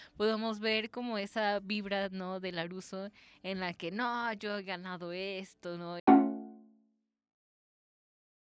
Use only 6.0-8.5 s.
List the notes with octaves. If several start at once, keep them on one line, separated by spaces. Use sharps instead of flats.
A3 C#4 F4 F#5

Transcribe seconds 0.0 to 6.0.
podemos ver como esa vibra, ¿no? De Laruso en la que, no, yo he ganado esto, ¿no?